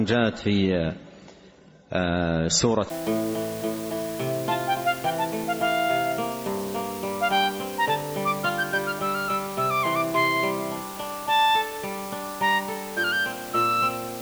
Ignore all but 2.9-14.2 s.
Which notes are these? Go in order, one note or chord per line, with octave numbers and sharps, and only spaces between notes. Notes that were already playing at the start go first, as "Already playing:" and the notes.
Already playing: E3 C4
A2
E3
A2
E3
C3
F4 A5
G5
F4
F5
E3 G5
A5
A3
F5
E3 F5
C3
A#3
G2
A#3
G3
F5
G2 G5
C4
A#5
D3 A5
G3
D6
F4 F6
G6
G3 G6
F6
G3 E6
F6
G3 E6
C3 E6
D6
E3 C6
D6
C3 C6
G3
D4
D4
D4 A5
A4
G3
D4
G3 A#5
A4
A#2 G6
F6
G6
C4
A#2 E6
C4